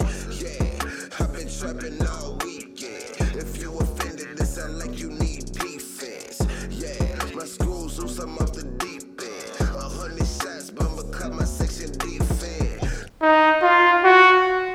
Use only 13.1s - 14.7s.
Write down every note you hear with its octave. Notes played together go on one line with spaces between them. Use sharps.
D#4
F4
F#4